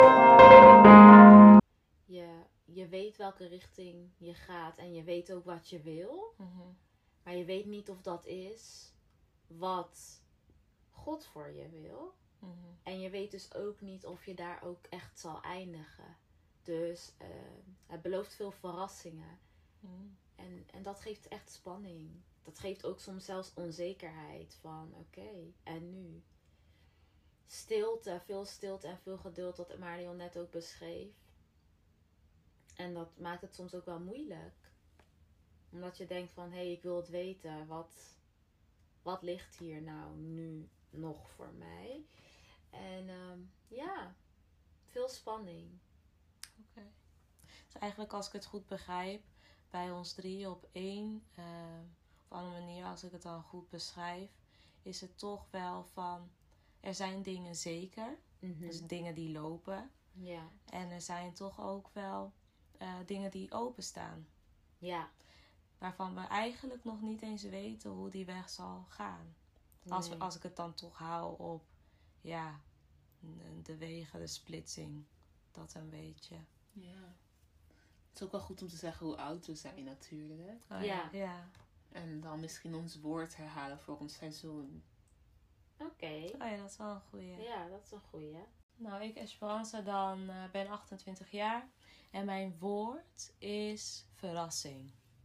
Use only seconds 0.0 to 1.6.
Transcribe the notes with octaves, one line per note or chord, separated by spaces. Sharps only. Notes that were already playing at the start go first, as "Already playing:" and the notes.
Already playing: C3 D#3 D#4 C5
A#3
G#2 C5
C5
G#2 C5
G#2 G#3
F4
G#2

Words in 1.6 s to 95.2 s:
Je, je weet welke richting je gaat en je weet ook wat je wil. Mhm. Maar je weet niet of dat is wat God voor je wil. Mhm. En je weet dus ook niet of je daar ook echt zal eindigen. Dus het belooft veel verrassingen. Hmm. En, en dat geeft echt spanning. Dat geeft ook soms zelfs onzekerheid van oké, en nu? Stilte, veel stilte en veel geduld, wat Marion net ook beschreef. En dat maakt het soms ook wel moeilijk. Omdat je denkt van hé, hey, ik wil het weten. Wat, wat ligt hier nou nu nog voor mij? En ehm, ja, veel spanning. Oké. Dus eigenlijk, als ik het goed begrijp, bij ons drie op één, eh, op andere manier, als ik het dan goed beschrijf, is het toch wel van: er zijn dingen zeker, Mhm. dus dingen die lopen, Ja, en er zijn toch ook wel eh, dingen die openstaan, ja. waarvan we eigenlijk nog niet eens weten hoe die weg zal gaan. Als, we, als ik het dan toch hou op, ja, de wegen, de splitsing, dat een beetje. Ja. Het is ook wel goed om te zeggen hoe oud we zijn natuurlijk. Oh, Ja. ja. En dan misschien ons woord herhalen voor ons seizoen. Oké. Oh ja, dat is wel een goeie. Ja, dat is een goeie. Nou, ik Esperanza dan eh, ben 28 jaar. En mijn woord is verrassing.